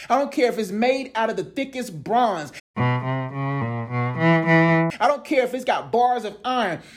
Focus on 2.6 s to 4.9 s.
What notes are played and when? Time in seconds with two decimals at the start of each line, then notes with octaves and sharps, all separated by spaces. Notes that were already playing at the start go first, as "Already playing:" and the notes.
2.77 B2
3.05 C3
3.33 C#3
3.61 A#2
3.90 B2
4.18 E3
4.47 E3